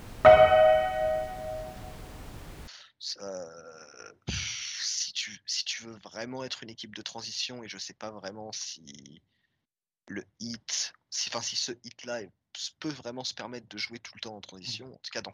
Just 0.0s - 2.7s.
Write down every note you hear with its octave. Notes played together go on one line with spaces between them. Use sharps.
D#5 F#5